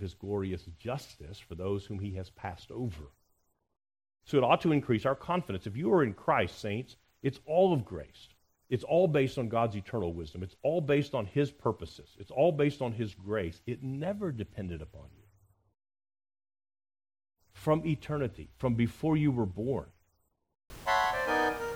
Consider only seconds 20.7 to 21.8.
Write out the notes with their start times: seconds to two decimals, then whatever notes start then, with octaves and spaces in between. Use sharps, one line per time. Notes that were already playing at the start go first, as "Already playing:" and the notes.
20.87 C#5 E5 F#5 A5 B5 C6
21.13 C5 D5
21.27 B3 D#4 A#4 D5 G#5 G6
21.59 A#4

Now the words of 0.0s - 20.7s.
his glorious justice for those whom he has passed over. So it ought to increase our confidence. If you are in Christ, saints, it's all of grace. It's all based on God's eternal wisdom. It's all based on his purposes. It's all based on his grace. It never depended upon you. From eternity, from before you were born,